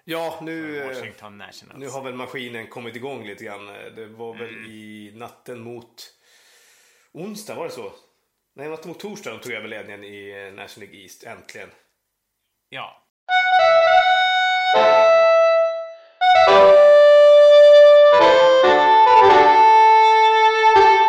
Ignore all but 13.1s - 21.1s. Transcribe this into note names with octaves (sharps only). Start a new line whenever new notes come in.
F#5
F#5
E5
E5
F#5
A4 C5 E5
F#5
E5
G4 B4 D5
B4
E4 A4 C5
D4 F#4 A4
B4
A4
G4
D4 F#4 A4
G4
A4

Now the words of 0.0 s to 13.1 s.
Ja, nu, eh, Washington Nationals. nu har väl maskinen kommit igång lite grann. Det var väl mm. i natten mot onsdag, var det så? Nej, natten mot torsdag de tog över ledningen i National League East, äntligen. Ja.